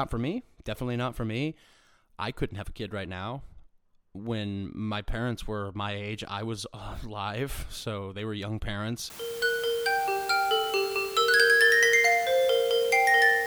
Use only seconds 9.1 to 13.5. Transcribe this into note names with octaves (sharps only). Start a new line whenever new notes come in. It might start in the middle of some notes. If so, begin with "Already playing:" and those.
A#4
A#4 F#6
A#4
G5 G6
G4
G5 F6
A4
G4
G4
A#4 E6
F#6
G#6
A#4 G6
G#6
A#4 A6
A#6
A#4 B6
C7
F5 C7
C5
A#4
A#4
G5 C7
A#6
A#4
A6